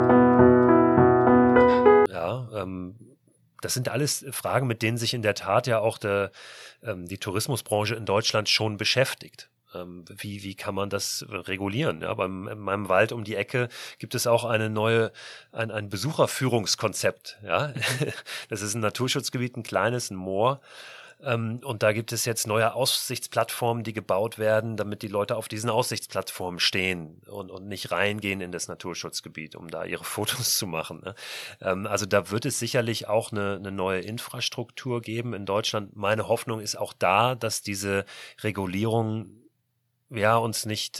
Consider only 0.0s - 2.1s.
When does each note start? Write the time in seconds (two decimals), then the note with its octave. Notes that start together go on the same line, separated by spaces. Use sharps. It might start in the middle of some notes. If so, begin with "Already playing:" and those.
Already playing: B2 E4
0.09 B3
0.39 B2
0.69 E4
0.97 B2
1.27 B3
1.56 B4
1.86 G#4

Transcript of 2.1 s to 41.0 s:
ja, ähm, das sind alles Fragen, mit denen sich in der Tat ja auch der, ähm, die Tourismusbranche in Deutschland schon beschäftigt. Ähm, wie, wie kann man das regulieren? Ja, beim, in meinem Wald um die Ecke gibt es auch eine neue, ein, ein Besucherführungskonzept. Ja, das ist ein Naturschutzgebiet, ein kleines, ein Moor. Ähm, und da gibt es jetzt neue Aussichtsplattformen, die gebaut werden, damit die Leute auf diesen Aussichtsplattformen stehen und, und nicht reingehen in das Naturschutzgebiet, um da ihre Fotos zu machen. Ne? Ähm, also da wird es sicherlich auch eine, eine neue Infrastruktur geben in Deutschland. Meine Hoffnung ist auch da, dass diese Regulierung ja uns nicht